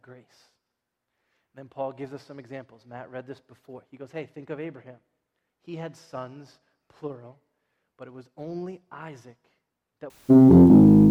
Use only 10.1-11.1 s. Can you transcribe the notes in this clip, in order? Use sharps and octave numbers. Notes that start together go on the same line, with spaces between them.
C3
F2
G#1